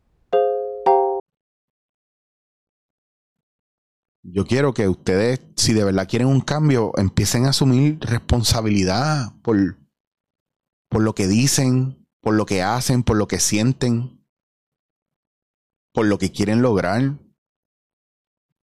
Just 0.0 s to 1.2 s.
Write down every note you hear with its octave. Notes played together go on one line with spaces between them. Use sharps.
G#4 C5 F5
G4 C5 F5 G5 A#5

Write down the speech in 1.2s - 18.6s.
Yo quiero que ustedes, si de verdad quieren un cambio, empiecen a asumir responsabilidad por, por lo que dicen, por lo que hacen, por lo que sienten, por lo que quieren lograr.